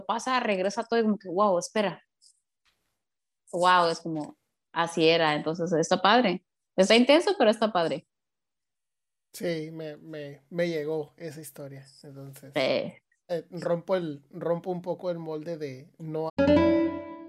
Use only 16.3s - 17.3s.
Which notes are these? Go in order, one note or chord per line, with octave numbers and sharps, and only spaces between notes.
C#4
D4
E4